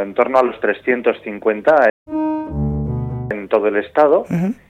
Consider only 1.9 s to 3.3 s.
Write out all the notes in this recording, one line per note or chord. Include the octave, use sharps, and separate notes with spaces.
D#4
D2
B2